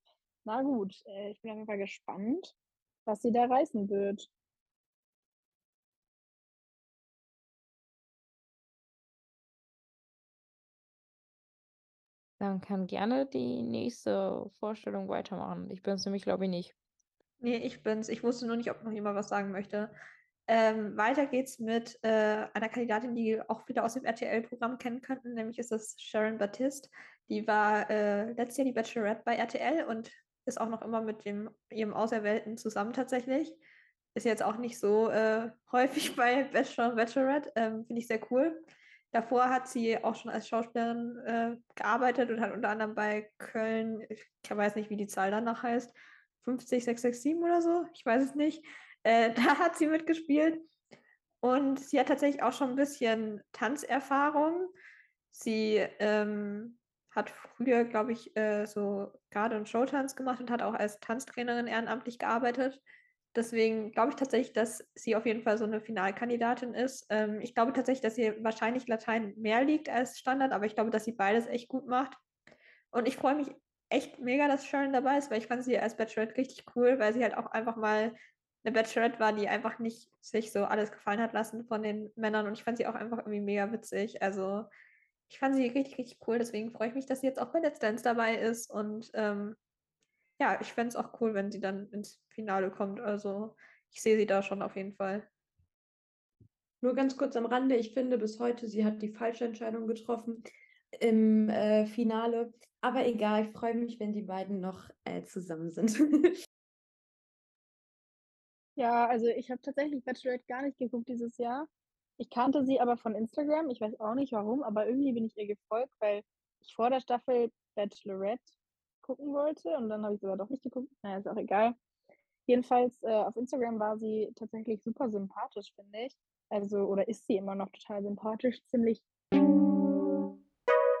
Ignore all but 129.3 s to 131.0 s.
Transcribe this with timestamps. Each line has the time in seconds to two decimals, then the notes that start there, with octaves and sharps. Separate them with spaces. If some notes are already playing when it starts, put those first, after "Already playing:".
129.32 G3 C#4 D4
130.68 B4 C#5 D#5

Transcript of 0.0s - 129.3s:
na gut, äh, ich bin auf jeden Fall gespannt, was sie da reißen wird. Dann kann gerne die nächste Vorstellung weitermachen. Ich bin's nämlich, glaube ich, nicht. Nee, ich bin's. Ich wusste nur nicht, ob noch jemand was sagen möchte. Ähm, weiter geht's mit äh, einer Kandidatin, die auch wieder aus dem RTL-Programm kennen könnten, nämlich ist das Sharon Baptiste. Die war äh, letztes Jahr die Bachelorette bei RTL und ist auch noch immer mit dem, ihrem Auserwählten zusammen tatsächlich. Ist jetzt auch nicht so äh, häufig bei Bachelor und Bachelorette. Ähm, Finde ich sehr cool. Davor hat sie auch schon als Schauspielerin äh, gearbeitet und hat unter anderem bei Köln, ich weiß nicht, wie die Zahl danach heißt, 50667 oder so, ich weiß es nicht. Äh, da hat sie mitgespielt. Und sie hat tatsächlich auch schon ein bisschen Tanzerfahrung. Sie ähm, hat früher, glaube ich, äh, so Garde- und Showtanz gemacht und hat auch als Tanztrainerin ehrenamtlich gearbeitet. Deswegen glaube ich tatsächlich, dass sie auf jeden Fall so eine Finalkandidatin ist. Ähm, ich glaube tatsächlich, dass ihr wahrscheinlich Latein mehr liegt als Standard, aber ich glaube, dass sie beides echt gut macht. Und ich freue mich echt mega, dass Sharon dabei ist, weil ich fand sie als Bachelorette richtig cool, weil sie halt auch einfach mal eine Bachelorette war, die einfach nicht sich so alles gefallen hat lassen von den Männern. Und ich fand sie auch einfach irgendwie mega witzig. Also ich fand sie richtig, richtig cool. Deswegen freue ich mich, dass sie jetzt auch bei Let's Dance dabei ist. Und ähm, ja, ich fände es auch cool, wenn sie dann ins Finale kommt. Also ich sehe sie da schon auf jeden Fall. Nur ganz kurz am Rande, ich finde bis heute, sie hat die falsche Entscheidung getroffen im äh, Finale. Aber egal, ich freue mich, wenn die beiden noch äh, zusammen sind. Ja, also ich habe tatsächlich Bachelorette gar nicht geguckt dieses Jahr. Ich kannte sie aber von Instagram. Ich weiß auch nicht warum, aber irgendwie bin ich ihr gefolgt, weil ich vor der Staffel Bachelorette gucken wollte und dann habe ich es aber doch nicht geguckt. Naja, ist auch egal. Jedenfalls äh, auf Instagram war sie tatsächlich super sympathisch, finde ich. Also, oder ist sie immer noch total sympathisch, ziemlich